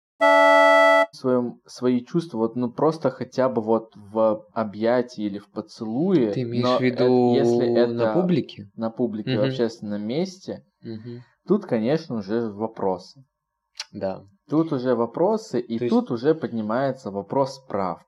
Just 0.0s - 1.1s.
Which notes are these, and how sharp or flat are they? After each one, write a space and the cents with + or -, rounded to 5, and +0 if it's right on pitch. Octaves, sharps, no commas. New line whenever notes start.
D4 -30 E5 +0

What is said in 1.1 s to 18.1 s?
своем, свои чувства, вот, ну, просто хотя бы вот в объятии или в поцелуе. Ты имеешь но в виду это- если это на публике? на публике, в Мгм. общественном месте, Мгм. тут, конечно, уже вопросы. Да. Тут уже вопросы, и То есть- тут уже поднимается вопрос прав.